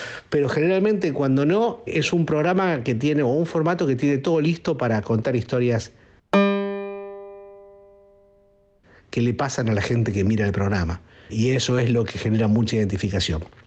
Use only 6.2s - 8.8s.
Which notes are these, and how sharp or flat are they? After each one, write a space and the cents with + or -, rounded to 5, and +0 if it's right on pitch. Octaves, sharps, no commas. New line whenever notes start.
G3 +30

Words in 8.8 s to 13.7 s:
que le pasan a la gente que mira el programa. Y eso es lo que genera mucha identificación.